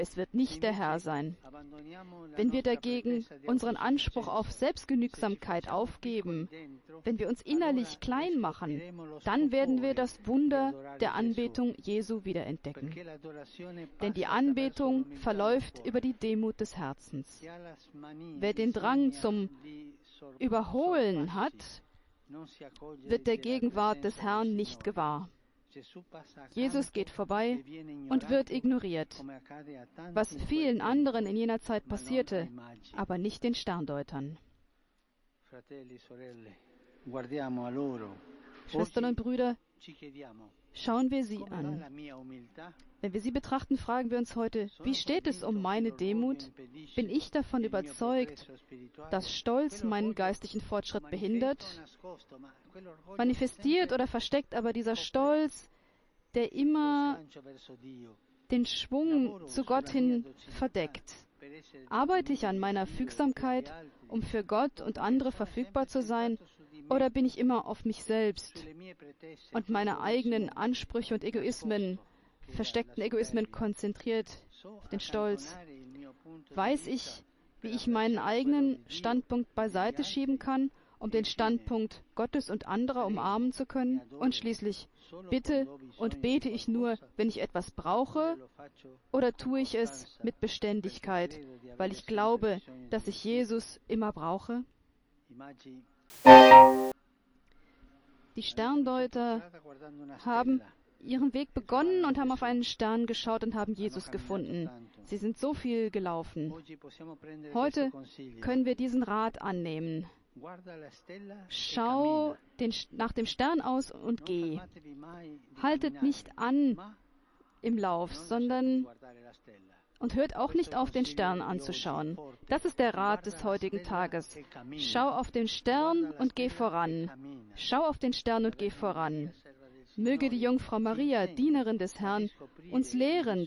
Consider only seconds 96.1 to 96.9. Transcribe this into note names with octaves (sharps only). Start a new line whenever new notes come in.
C4 G4 C5 D#5 A5
A#5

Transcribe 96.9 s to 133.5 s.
Die Sterndeuter haben ihren Weg begonnen und haben auf einen Stern geschaut und haben Jesus gefunden. Sie sind so viel gelaufen. Heute können wir diesen Rat annehmen. Schau den, nach dem Stern aus und geh. Haltet nicht an im Lauf, sondern und hört auch nicht auf, den Stern anzuschauen. Das ist der Rat des heutigen Tages. Schau auf den Stern und geh voran. Schau auf den Stern und geh voran. Möge die Jungfrau Maria, Dienerin des Herrn, uns lehren